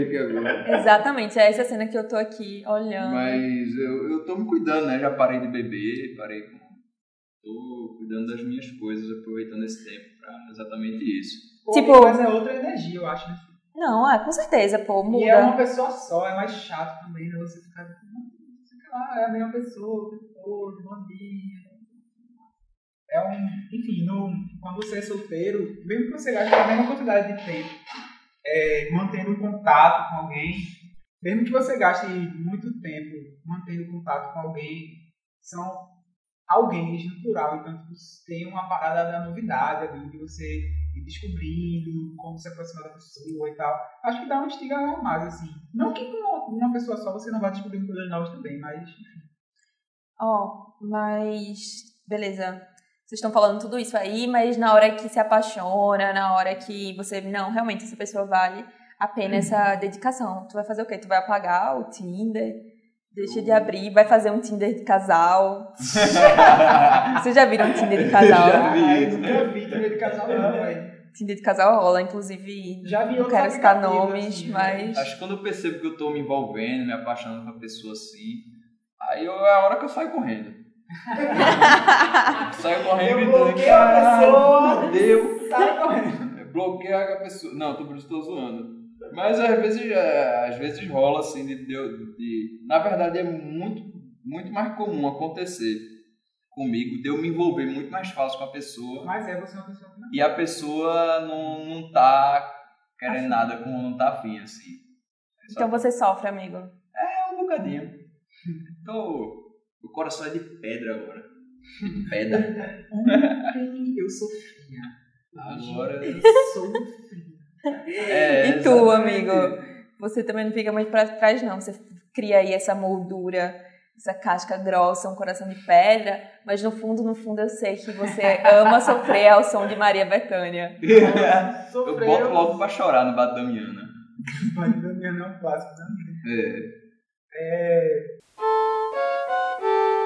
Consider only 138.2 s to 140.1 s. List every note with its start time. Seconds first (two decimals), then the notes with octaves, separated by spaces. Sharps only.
138.40 A4 C6
138.93 C#5 F5
139.28 C5 F#5
139.61 G4 A4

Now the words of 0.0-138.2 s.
aqui agora. Exatamente, é essa cena que eu tô aqui olhando. Mas eu, eu tô me cuidando, né? Já parei de beber, parei com. Tô cuidando das minhas coisas, aproveitando esse tempo pra exatamente isso. Pô, Tipo- Mas é outra energia, eu acho, né? Não, ah, com certeza, pô, muda. E é uma pessoa só, é mais chato também, né? Você ficar. Sei lá, é a mesma pessoa, bom dia. É um. Enfim, no, quando você é solteiro, mesmo que você gaste a mesma quantidade de tempo é, mantendo contato com alguém, mesmo que você gaste muito tempo mantendo contato com alguém, são alguém no plural. Então, tipo, tem uma parada da novidade ali, de você ir descobrindo como se aproximar da pessoa e tal. Acho que dá um instiga a mais, assim. Não que com uma pessoa só você não vai descobrindo coisas novas também, mas Ó, mas. Beleza. Vocês estão falando tudo isso aí, mas na hora que se apaixona, na hora que você. Não, realmente essa pessoa vale a pena essa dedicação. Tu vai fazer o quê? Tu vai apagar o Tinder? Deixa de abrir, vai fazer um Tinder de casal. Vocês já viram um Tinder de casal? Já vi. Ah, eu nunca vi também de casal não, velho. Tinder de casal rola, inclusive. Já vi Não quero citar nomes, assim, mas. Acho que quando eu percebo que eu tô me envolvendo, me apaixonando por uma pessoa assim, aí eu- é a hora que eu saio correndo. saio correndo Eu gritando, bloqueio a "Caralho, pessoa." fudeu. Sai correndo. bloqueia a pessoa. Não, tô, tô zoando. Mas às vezes, é, às vezes rola assim de, de, de- Na verdade é muito, muito mais comum acontecer comigo de eu me envolver muito mais fácil com a pessoa Mas é, você é uma pessoa que não. e a pessoa não, não tá querendo nada com não tá afim, assim. É só Então você sofre, amigo. é um bocadinho. Tô. O coração é de pedra agora. De pedra. Ontem eu sofria. Agora. Eu sou É, e tu, exatamente. amigo? Você também não fica muito pra trás, não. Você cria aí essa moldura, essa casca grossa, um coração de pedra, mas no fundo, no fundo, eu sei que você ama sofrer ao som de Maria Bethânia. Eu Sofreu. boto logo pra chorar no bar da Damiana. Mas Damian não é um clássico da minha. É.